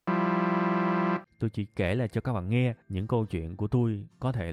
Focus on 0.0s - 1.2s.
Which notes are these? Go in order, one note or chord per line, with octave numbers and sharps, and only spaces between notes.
F3 G3 E4